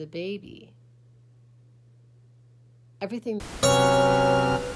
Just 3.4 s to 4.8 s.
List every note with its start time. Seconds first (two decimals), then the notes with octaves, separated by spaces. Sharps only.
3.63 C3 F#3 C#4 B4 C#5 F6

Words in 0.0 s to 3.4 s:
the baby everything